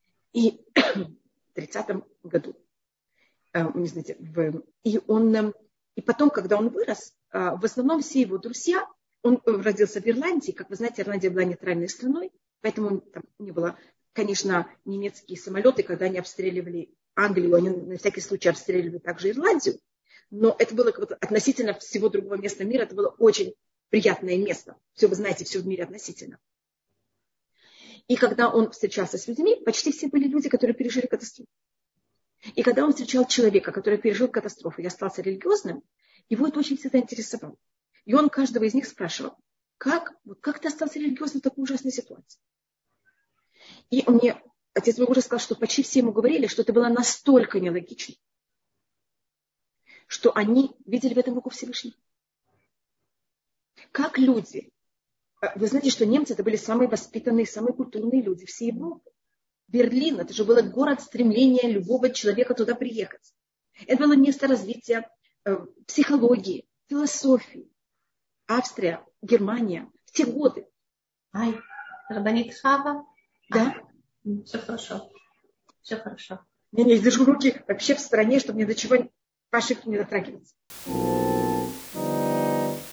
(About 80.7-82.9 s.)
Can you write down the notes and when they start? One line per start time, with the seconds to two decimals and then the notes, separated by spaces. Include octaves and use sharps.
80.87 B1 F3 A#3 C4 A5
81.95 D3 F3 G3 B3 D#4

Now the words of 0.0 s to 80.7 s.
И в 30 году. Э, не знаете, в, и он... Эм, и потом, когда он вырос, э, в основном все его друзья, он родился в Ирландии, как вы знаете, Ирландия была нейтральной страной, поэтому там не было конечно, немецкие самолеты, когда они обстреливали Англию, они на всякий случай обстреливали также Ирландию, но это было относительно всего другого места мира, это было очень приятное место. Все вы знаете, все в мире относительно. И когда он встречался с людьми, почти все были люди, которые пережили катастрофу. И когда он встречал человека, который пережил катастрофу и остался религиозным, его это очень всегда интересовало. И он каждого из них спрашивал, как, вот как ты остался религиозным в такой ужасной ситуации? И мне отец мой уже сказал, что почти все ему говорили, что это было настолько нелогично, что они видели в этом руку Всевышнего. Как люди, а, вы знаете, что немцы это были самые воспитанные, самые культурные люди всей Европы. Берлин, это же был город стремления любого человека туда приехать. Это было место развития э, психологии, философии. Австрия, Германия, в те годы. Ай, Рабанит Хава, да? Все хорошо. Все хорошо. Не, не, держу руки вообще в стороне, чтобы ни до чего ошибке не дотрагиваться.